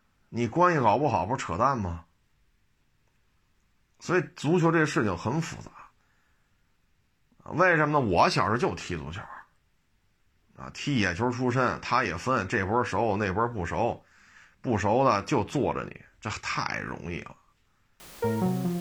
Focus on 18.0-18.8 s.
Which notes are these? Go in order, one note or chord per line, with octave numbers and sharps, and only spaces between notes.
A2 A#4
C3 F#3
F3